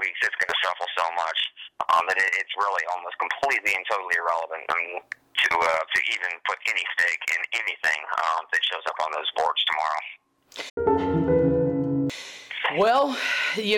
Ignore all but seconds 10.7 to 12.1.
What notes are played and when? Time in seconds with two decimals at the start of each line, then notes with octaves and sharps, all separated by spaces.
10.77 A#4
10.86 F#2 A4
11.07 A#4
11.13 E3
11.28 B4
11.42 C#3
11.48 B4
11.68 C#3